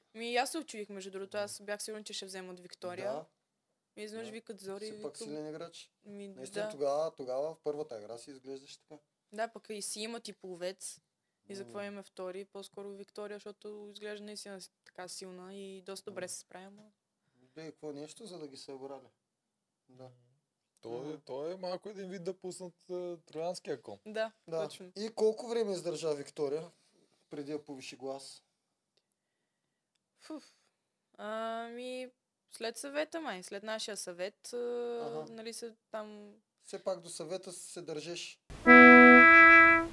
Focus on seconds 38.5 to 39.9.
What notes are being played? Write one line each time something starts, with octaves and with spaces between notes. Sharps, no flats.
B3 E4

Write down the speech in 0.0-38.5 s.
Ми и аз се очудих, между другото. Аз бях сигурен, че ще вземат Виктория. Да, И изведнъж Да. викат Зори. си пак силен играч. Ми, Наистина да. тогава, тогава в първата игра си изглеждаш така. да, пък и си имат и половец. И за какво М. им е втори? По-скоро Виктория, защото изглежда наистина така силна и доста добре се справя. ама- Да, и какво нещо, за да ги събрали. Да. То е, то е малко един вид да пуснат uh, троянския кон. Да, да. точно. И колко време издържа Виктория, преди да повиши глас? Фуф. Ами, след съвета май, след нашия съвет, а, Аха. нали се там... Все пак до съвета се държеш.